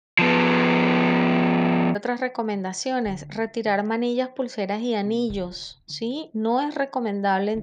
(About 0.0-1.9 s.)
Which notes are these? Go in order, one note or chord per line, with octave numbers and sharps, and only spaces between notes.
F3 B3